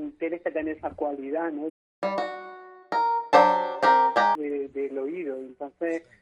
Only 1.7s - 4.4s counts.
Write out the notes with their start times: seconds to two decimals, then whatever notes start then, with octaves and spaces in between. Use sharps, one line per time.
2.03 G3
2.18 F#4
2.92 A#4
3.33 F#3 D4 G4 C5 A5
3.83 C4 G4 A#4
4.16 G#3 G4 A#5